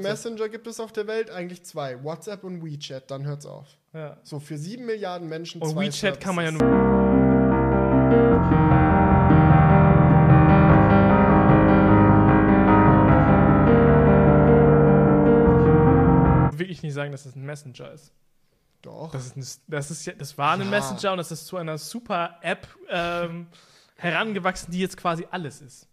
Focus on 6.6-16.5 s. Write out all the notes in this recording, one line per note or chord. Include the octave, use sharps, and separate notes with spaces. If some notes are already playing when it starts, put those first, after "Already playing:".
Already playing: C2 C3 G3 A#3
C2
G3
C3
A#3
C2
G3
C3
A#3
F1
D#3
D#2
G3
F1
D#3
D#2
G3
F1
D#3
D#2
G3
G#1
G3
G#2
G#1
G#1
G3
G#2
G#1
G#1
G3
G#2
G#1
D2
G3
D3
A#3
D2
G3
D3
A#3
D2
G3
D3
A#3
F1
D#3
F2
F1
F1